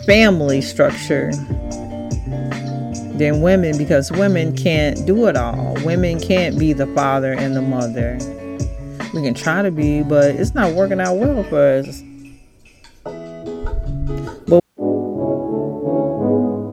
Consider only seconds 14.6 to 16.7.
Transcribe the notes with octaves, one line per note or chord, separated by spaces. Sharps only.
G#2 G#3 B3 D4 F#4
C#2 B2 G#3 C#4 E4
D2 D3 A3
D2 C#3 E3 C#4 E4
G#2 G#3 B3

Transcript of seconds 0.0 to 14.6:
family structure than women because women can't do it all. Women can't be the father and the mother. We can try to be, but it's not working out well for us. But